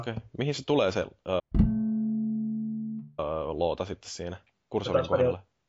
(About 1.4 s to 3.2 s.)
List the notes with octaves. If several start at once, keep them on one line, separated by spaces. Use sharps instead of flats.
C#3 A3